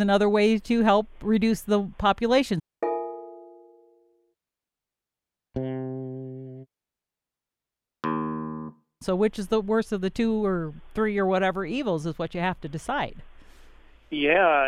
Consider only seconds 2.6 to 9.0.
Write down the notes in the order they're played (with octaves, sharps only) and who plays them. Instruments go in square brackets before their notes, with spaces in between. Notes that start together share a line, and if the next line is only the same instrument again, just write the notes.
[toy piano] F4 A4 A#4 E5 G#5 D#6
[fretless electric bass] C3
[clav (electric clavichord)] D#2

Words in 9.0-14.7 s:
So which is the worst of the two or three or whatever evils is what you have to decide. Yeah,